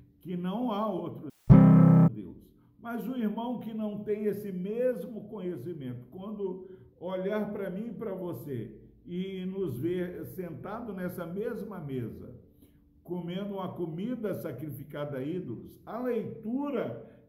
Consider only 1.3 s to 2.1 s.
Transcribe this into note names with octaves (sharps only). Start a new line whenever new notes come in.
C3 E3 G3 C4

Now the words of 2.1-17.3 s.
Deus. Mas o irmão que não tem esse mesmo conhecimento, quando olhar para mim e para você e nos ver sentado nessa mesma mesa, comendo uma comida sacrificada a ídolos, a leitura